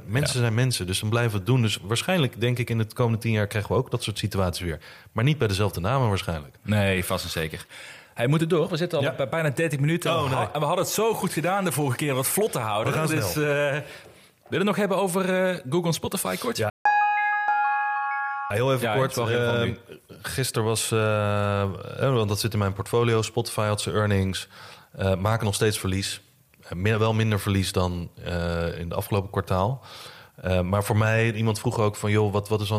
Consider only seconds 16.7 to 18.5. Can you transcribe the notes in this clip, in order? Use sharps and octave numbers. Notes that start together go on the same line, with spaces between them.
G#5 G#6
D#6
C7
D#6
G#5 F6
C#6
G#6
C#6
C#7
G#6